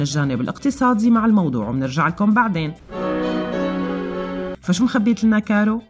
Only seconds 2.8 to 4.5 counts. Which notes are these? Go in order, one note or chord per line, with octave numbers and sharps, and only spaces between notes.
D#3 F#3 B3 A4 C#5
B4 D#5
F#3 C#4 A4 C#5
G#4 B4
F#3 C#4 A4 C#5